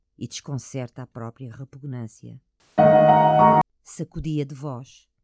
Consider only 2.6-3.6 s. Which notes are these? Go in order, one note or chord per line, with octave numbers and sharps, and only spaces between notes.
D#3 A3 D#4 D#5 F#5
F#5 A#5
D#3 A3 D#4 A#5 C#6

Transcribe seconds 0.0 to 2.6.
e desconcerta a própria repugnância.